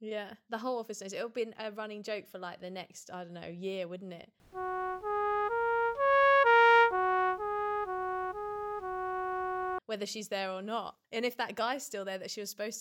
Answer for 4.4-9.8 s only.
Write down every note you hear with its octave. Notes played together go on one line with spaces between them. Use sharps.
F#4
G#4
A#4
C#5
A#4
F#4
G#4
F#4
G#4
F#4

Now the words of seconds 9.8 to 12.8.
Whether she's there or not, and if that guy's still there that she was supposed